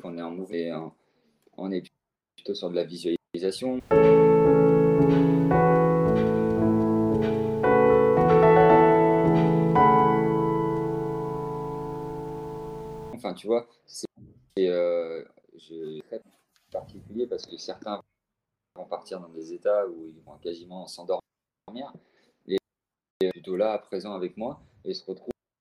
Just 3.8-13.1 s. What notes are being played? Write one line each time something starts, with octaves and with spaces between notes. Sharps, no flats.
C#3 E3 A3 C#4 A4 C#5
C#3 E3 A3 C#4
C#3 E3 C#4
C#3 E3 C#4 F#4 B4
A2 A3 E4
A2 A3 E4
C#3 A3 C#4
C#3 A3 C#4 F#4 B4
A4
E3 B3 E4 F#4
A4
E5 A5
C#5 F#5
E3 B3 E4 E5 A5
C#3 E3 A3 C#4 E4
C#3 E3 A3 C#4 E4 F#5 B5